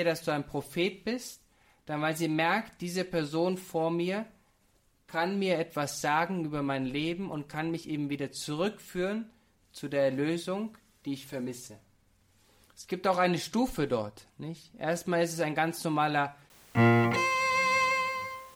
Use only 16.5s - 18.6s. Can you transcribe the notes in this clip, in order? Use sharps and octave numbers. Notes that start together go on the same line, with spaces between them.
A#2
C5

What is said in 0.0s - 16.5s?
dass du ein Prophet bist, dann weil sie merkt, diese Person vor mir kann mir etwas sagen über mein Leben und kann mich eben wieder zurückführen zu der Erlösung, die ich vermisse. Es gibt auch eine Stufe dort, nicht? Erstmal ist es ein ganz normaler,